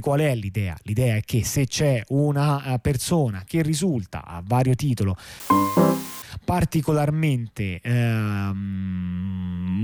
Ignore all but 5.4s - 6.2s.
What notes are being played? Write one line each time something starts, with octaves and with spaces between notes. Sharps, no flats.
G2 C6
E3 G3 C4